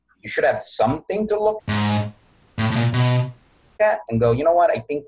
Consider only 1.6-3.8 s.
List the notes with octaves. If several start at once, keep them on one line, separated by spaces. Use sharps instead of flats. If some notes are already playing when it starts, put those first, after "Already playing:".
G#2
A2
A2
A#2
B2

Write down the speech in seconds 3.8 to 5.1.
at and go, you know what, I think